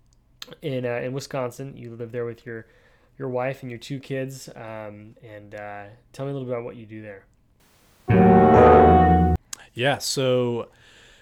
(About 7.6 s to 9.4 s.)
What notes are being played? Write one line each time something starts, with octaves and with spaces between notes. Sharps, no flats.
G1 D#2 A2 F#3 F#4
E2 A4 B4 D#5
F3